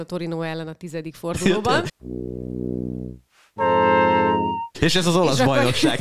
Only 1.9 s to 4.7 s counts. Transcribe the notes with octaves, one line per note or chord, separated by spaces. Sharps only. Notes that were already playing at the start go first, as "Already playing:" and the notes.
B1
F2 G#2 A4 C5 A#5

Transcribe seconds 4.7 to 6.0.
és ez az olasz bajnokság.